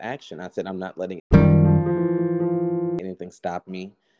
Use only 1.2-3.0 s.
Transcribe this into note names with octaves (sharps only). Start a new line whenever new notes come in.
F#2 D#3 F3 G3
F3
F3
E3
E3
F3